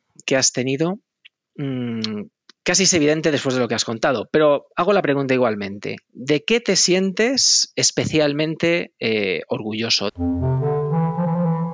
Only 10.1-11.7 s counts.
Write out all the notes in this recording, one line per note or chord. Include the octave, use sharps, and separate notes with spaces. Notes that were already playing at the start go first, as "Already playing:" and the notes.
F2
C3
D3
E3
F3
E3
F3
E3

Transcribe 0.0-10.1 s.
que has tenido, mm, casi es evidente después de lo que has contado, pero hago la pregunta igualmente. ¿De qué te sientes especialmente eh, orgulloso?